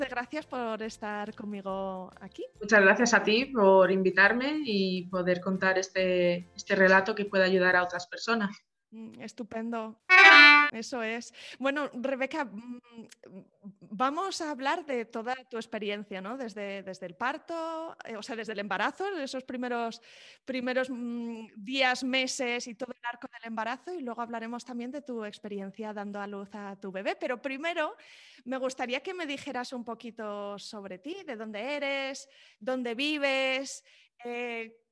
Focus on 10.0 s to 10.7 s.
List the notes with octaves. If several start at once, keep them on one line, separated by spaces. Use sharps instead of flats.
F#4
G4
E4
D4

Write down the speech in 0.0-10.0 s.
de gracias por estar conmigo aquí. Muchas gracias a ti por invitarme y poder contar este, este relato que pueda ayudar a otras personas. Mm, estupendo,